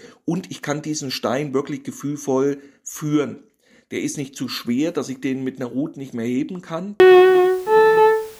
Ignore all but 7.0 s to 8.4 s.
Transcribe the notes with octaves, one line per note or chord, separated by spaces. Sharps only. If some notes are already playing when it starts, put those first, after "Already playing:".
Already playing: F#4
A4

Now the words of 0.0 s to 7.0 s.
und ich kann diesen Stein wirklich gefühlvoll führen. Der ist nicht zu schwer, dass ich den mit einer Rute nicht mehr heben kann.